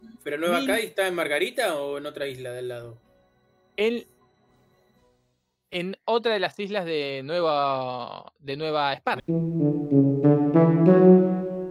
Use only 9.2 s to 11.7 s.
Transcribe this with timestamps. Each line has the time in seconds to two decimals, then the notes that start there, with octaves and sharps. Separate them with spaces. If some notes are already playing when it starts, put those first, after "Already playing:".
9.28 E3
9.59 D3
9.91 C#3
10.23 D3
10.54 E3
10.87 F#3